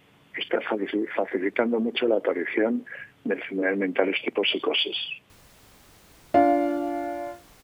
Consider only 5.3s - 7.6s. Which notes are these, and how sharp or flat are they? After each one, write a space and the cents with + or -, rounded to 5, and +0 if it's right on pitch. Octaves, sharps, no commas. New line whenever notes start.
D4 -25 F4 -20 F5 +0